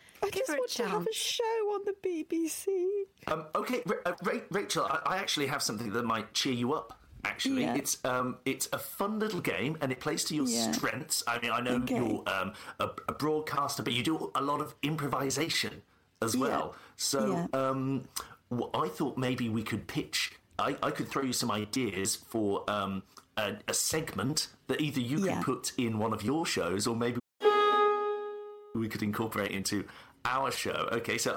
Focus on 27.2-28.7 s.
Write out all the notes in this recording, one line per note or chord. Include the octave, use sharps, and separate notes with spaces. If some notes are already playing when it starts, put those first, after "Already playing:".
G#4